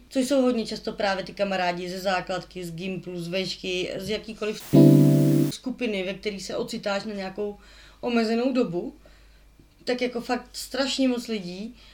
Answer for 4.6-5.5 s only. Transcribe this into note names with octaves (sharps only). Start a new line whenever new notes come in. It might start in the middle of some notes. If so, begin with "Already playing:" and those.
D3 G3 B3 C4 D4 E4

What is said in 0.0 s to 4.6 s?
Což jsou hodně často právě ty kamarádi ze základky, z Gimplu, z vešky, z jakýkoliv